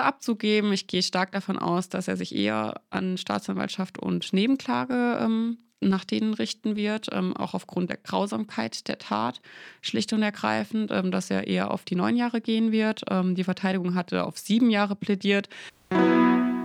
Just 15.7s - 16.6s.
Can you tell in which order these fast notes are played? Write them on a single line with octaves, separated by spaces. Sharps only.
F#3 E4 B3